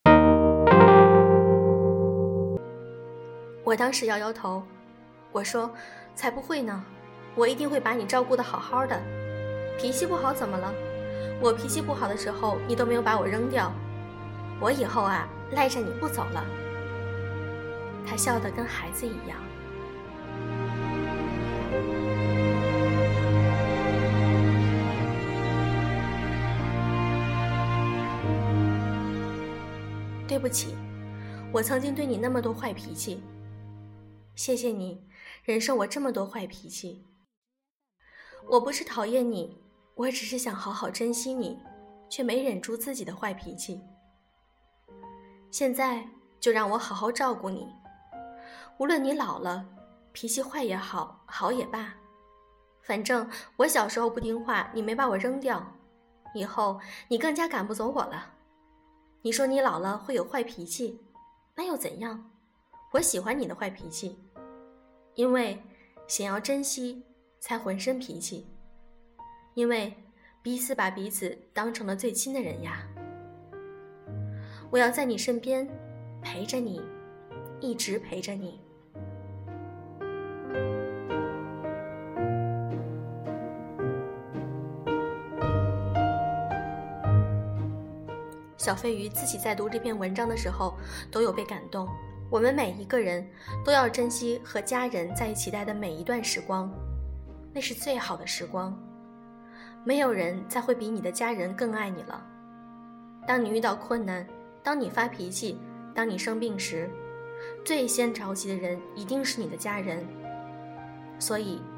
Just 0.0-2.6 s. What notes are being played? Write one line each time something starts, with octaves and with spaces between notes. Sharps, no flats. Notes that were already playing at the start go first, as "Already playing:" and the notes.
D#2 D#3 A#4 D#5
A#4
G2 F3 G4 C5
A#4
G4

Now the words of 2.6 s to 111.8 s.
我当时摇摇头，我说：“才不会呢，我一定会把你照顾的好好的。脾气不好怎么了？我脾气不好的时候，你都没有把我扔掉。我以后啊，赖着你不走了。”他笑得跟孩子一样。对不起，我曾经对你那么多坏脾气。谢谢你忍受我这么多坏脾气。我不是讨厌你，我只是想好好珍惜你，却没忍住自己的坏脾气。现在就让我好好照顾你，无论你老了，脾气坏也好，好也罢，反正我小时候不听话，你没把我扔掉，以后你更加赶不走我了。你说你老了会有坏脾气，那又怎样？我喜欢你的坏脾气，因为想要珍惜才浑身脾气，因为彼此把彼此当成了最亲的人呀。我要在你身边陪着你，一直陪着你。小飞鱼自己在读这篇文章的时候，都有被感动。我们每一个人都要珍惜和家人在一起待的每一段时光，那是最好的时光。没有人再会比你的家人更爱你了。当你遇到困难，当你发脾气，当你生病时，最先着急的人一定是你的家人。所以，